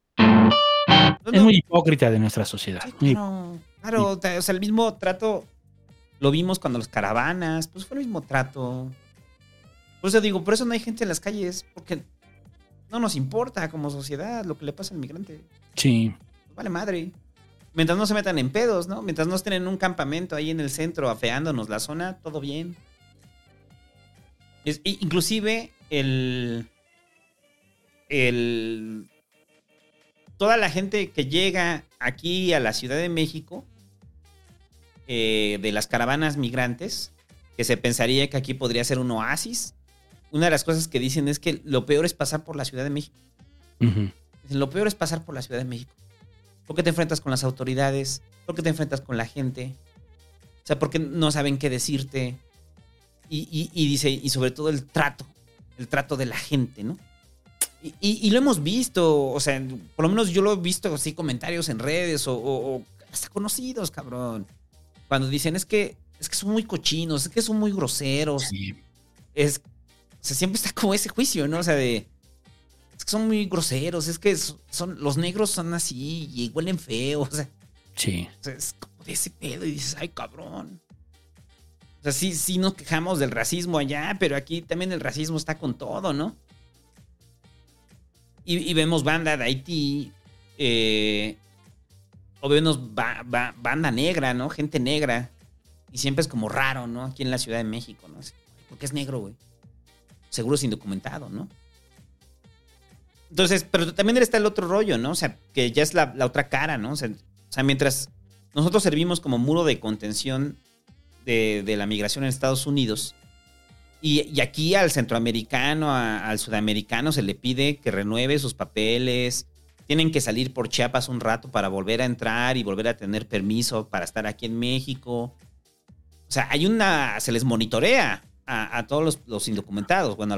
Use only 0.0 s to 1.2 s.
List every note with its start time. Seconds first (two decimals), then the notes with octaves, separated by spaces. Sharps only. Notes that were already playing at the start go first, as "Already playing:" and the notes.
0.19 G2 A#2 A3
0.51 D5
0.88 C2 F#2 D#3 F#3 C#5 G5